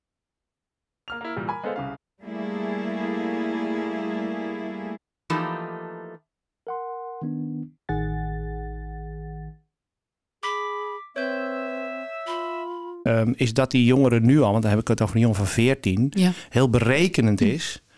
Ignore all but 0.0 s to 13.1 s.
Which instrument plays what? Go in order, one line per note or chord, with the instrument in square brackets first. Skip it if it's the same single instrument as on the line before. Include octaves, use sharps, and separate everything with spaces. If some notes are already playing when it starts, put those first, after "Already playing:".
[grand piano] A#3 F6 F7
A#3 E4
A#2 E3 G3
A#4 G#5 B5
G#3 B3 G#4 A4 C5 F5
C2 C#3 F5
[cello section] G3 A3 A#3 E4 G#4
[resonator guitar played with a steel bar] E3 F3 A3 A#3 D#4 G4
[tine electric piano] A#4 F#5 C6
D#3 B3 D4
[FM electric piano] A1 D#3 G#4 F#5 A6
[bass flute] G#4 [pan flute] B5 [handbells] D6 B6
[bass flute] C4 [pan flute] B4 [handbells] C#5 G6 [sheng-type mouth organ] E5 E6
[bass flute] F4 [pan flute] B5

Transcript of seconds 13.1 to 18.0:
ehm, is dat die jongeren nu al, want dan heb ik het over een jongen van 14, Ja. heel berekenend is.